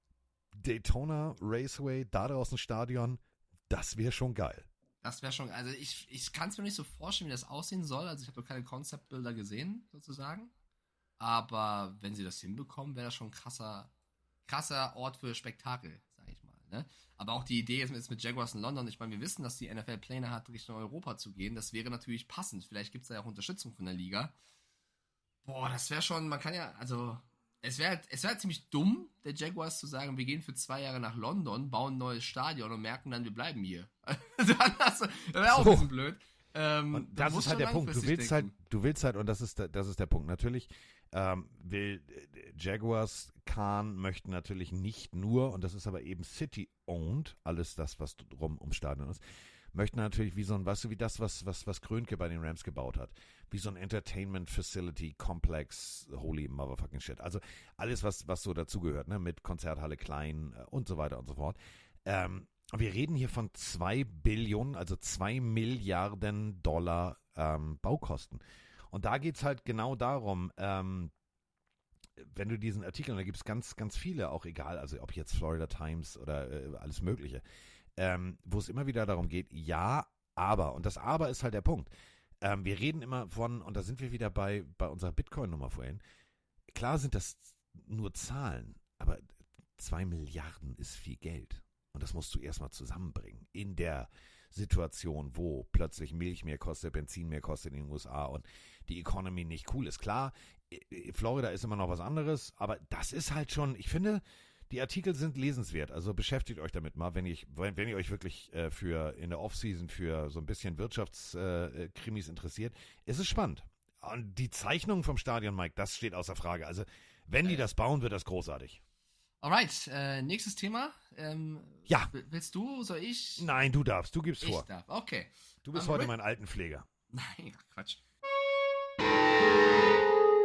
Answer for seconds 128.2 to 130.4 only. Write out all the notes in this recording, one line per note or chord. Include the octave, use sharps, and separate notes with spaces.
C#5
D#4 F4 A4 B4 G5 A#5
A3 D#4 G#4
A4 C5